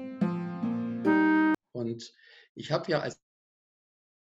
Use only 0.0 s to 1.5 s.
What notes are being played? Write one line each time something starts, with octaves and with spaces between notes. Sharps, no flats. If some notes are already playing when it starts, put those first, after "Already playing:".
Already playing: C4
F3
A#2
G3 D#4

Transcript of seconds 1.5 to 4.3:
Und ich habe ja als